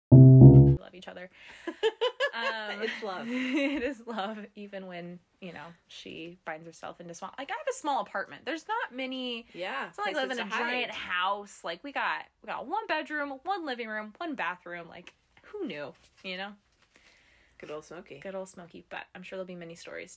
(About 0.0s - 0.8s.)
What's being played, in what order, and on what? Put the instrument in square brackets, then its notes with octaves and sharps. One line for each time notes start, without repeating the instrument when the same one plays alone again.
[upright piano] C3
C#2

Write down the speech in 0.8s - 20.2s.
love each other. Um, it's love. it is love, even when, you know, she finds herself into small. Like, I have a small apartment. There's not many. Yeah, It's not like live in a hide. giant house. Like, we got we got one bedroom, one living room, one bathroom. Like, who knew? You know? Good old Smokey. Good old Smokey. But I'm sure there'll be many stories